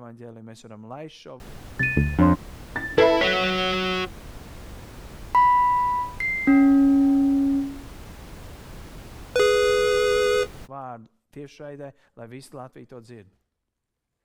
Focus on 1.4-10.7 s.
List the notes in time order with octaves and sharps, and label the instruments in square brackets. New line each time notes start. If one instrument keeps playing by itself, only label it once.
[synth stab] C2 [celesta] A6 D#7
[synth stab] D2
[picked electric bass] F2 [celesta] D4 C#5 C6
[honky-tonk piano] A6
[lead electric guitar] E4 [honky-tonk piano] A4 [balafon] B4 E5 B5
[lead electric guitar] F#4 C#5 [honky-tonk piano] B6
[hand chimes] B5
C7
C#4
[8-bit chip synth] G#4 B4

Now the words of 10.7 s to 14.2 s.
vārdu tiešraidē, lai visi Latvija to dzird.